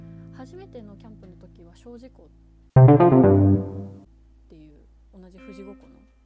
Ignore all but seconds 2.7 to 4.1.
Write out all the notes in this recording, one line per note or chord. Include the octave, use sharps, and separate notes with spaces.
C3
D3
F3
C3
G2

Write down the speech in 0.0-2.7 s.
初めてのキャンプの時は庄司湖